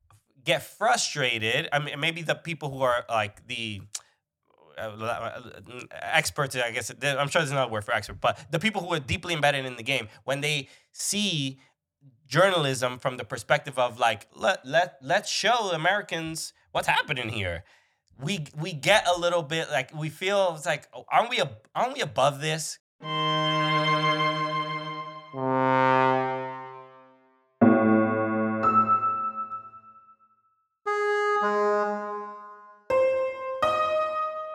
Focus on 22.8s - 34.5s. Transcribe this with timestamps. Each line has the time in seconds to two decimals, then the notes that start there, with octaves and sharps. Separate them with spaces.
23.04 D#3 C6
25.36 C3
27.61 A2
28.63 E6
30.86 G#4
31.42 G#3
32.90 C5
33.62 D#5